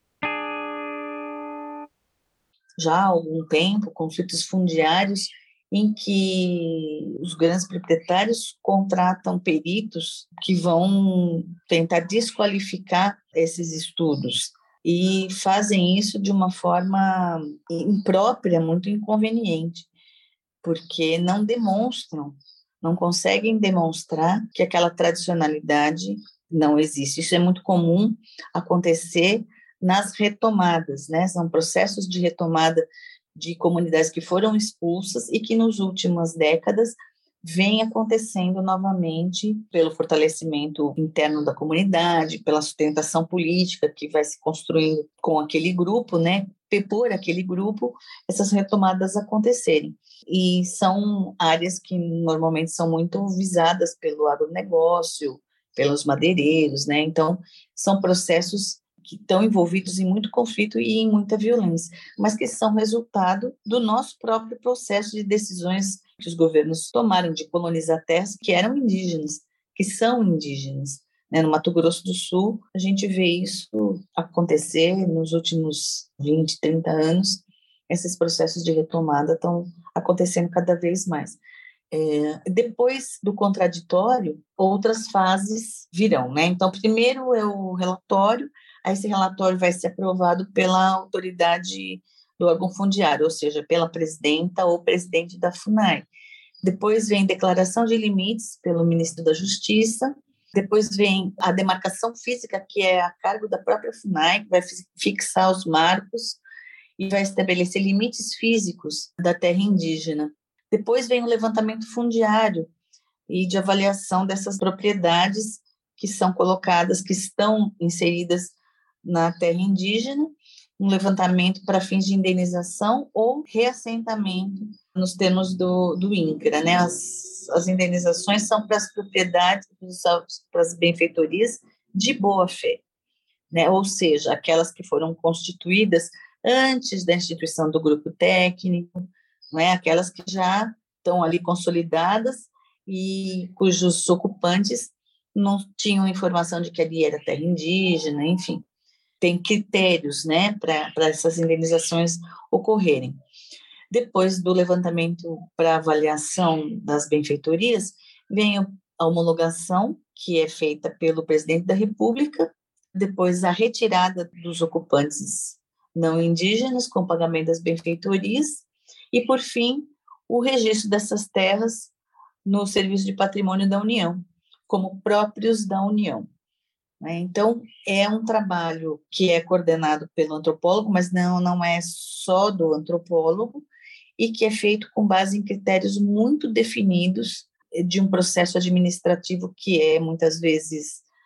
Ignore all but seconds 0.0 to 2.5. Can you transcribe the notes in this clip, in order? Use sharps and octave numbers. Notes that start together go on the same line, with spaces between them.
D4 G#4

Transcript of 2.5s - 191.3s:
já há algum tempo, conflitos fundiários em que os grandes proprietários contratam peritos que vão tentar desqualificar esses estudos e fazem isso de uma forma imprópria, muito inconveniente, porque não demonstram, não conseguem demonstrar que aquela tradicionalidade não existe. Isso é muito comum acontecer nas retomadas, né? São processos de retomada de comunidades que foram expulsas e que nas últimas décadas vem acontecendo novamente pelo fortalecimento interno da comunidade, pela sustentação política que vai se construindo com aquele grupo, né? Por aquele grupo, essas retomadas acontecerem. E são áreas que normalmente são muito visadas pelo agronegócio, pelos madeireiros, né? Então, são processos que estão envolvidos em muito conflito e em muita violência, mas que são resultado do nosso próprio processo de decisões que os governos tomaram de colonizar terras que eram indígenas, que são indígenas. Né? No Mato Grosso do Sul, a gente vê isso acontecer nos últimos 20, 30 anos. Esses processos de retomada estão acontecendo cada vez mais. É, depois do contraditório, outras fases virão, né? Então, primeiro é o relatório, esse relatório vai ser aprovado pela autoridade do órgão fundiário, ou seja, pela presidenta ou presidente da FUNAI. Depois vem declaração de limites pelo ministro da Justiça, depois vem a demarcação física, que é a cargo da própria FUNAI, que vai fixar os marcos e vai estabelecer limites físicos da terra indígena. Depois vem o levantamento fundiário e de avaliação dessas propriedades que são colocadas, que estão inseridas na terra indígena, um levantamento para fins de indenização ou reassentamento nos termos do, do INCRA. Né? As, as indenizações são para as propriedades, para as benfeitorias de boa-fé, né? ou seja, aquelas que foram constituídas antes da instituição do grupo técnico, não é? aquelas que já estão ali consolidadas e cujos ocupantes não tinham informação de que ali era terra indígena, enfim, tem critérios né, para essas indenizações ocorrerem. Depois do levantamento para avaliação das benfeitorias, vem a homologação, que é feita pelo presidente da República, depois a retirada dos ocupantes não indígenas com pagamento das benfeitorias, e, por fim, o registro dessas terras no Serviço de Patrimônio da União, como próprios da União. Né? Então, é um trabalho que é coordenado pelo antropólogo, mas não, não é só do antropólogo, e que é feito com base em critérios muito definidos de um processo administrativo que é muitas vezes